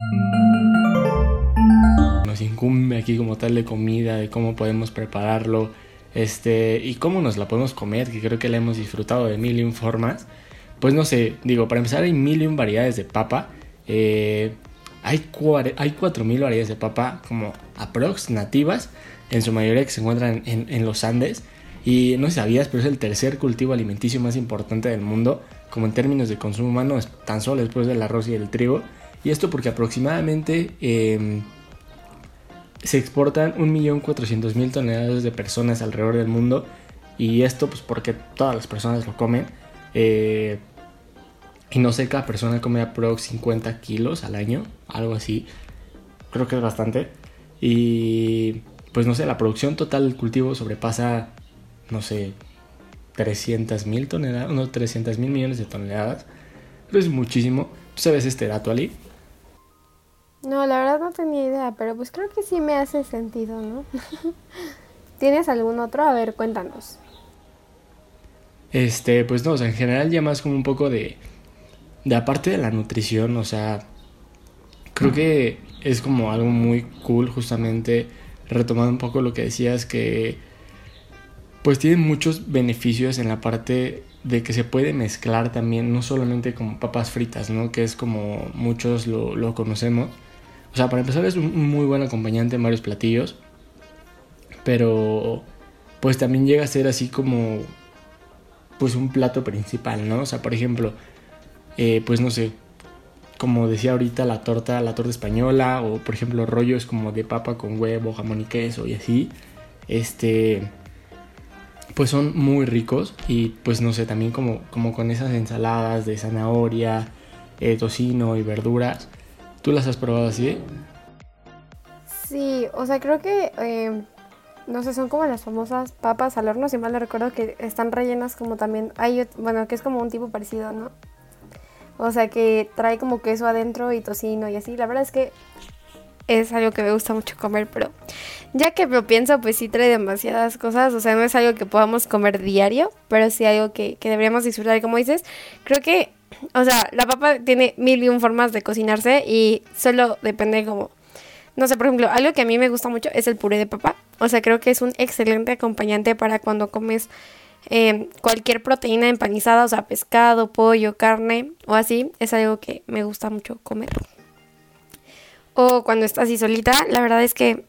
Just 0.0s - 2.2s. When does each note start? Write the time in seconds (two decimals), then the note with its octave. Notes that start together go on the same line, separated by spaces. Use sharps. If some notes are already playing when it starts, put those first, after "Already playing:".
Already playing: A2 F5 F6
0.12 G3
0.33 A3 F5 F6
0.53 A3 F5 F6
0.74 F3 F5 F6
0.84 D5 D6
0.94 D3 C5 C6
1.05 A4 A5
1.15 C2
1.36 C2
1.56 A3 A5
1.70 G5
1.77 C2
1.83 F5
1.97 F2 D4 D5